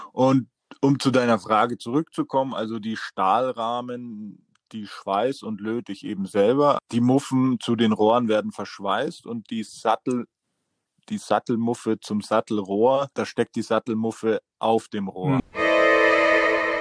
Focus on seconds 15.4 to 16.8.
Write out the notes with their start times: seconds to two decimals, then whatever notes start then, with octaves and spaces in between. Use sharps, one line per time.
15.56 E4 A4 B4 C5 D5 D#5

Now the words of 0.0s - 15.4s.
Und um zu deiner Frage zurückzukommen, also die Stahlrahmen, die schweiß und löte ich eben selber. Die Muffen zu den Rohren werden verschweißt und die Sattel, die Sattelmuffe zum Sattelrohr, da steckt die Sattelmuffe auf dem Rohr.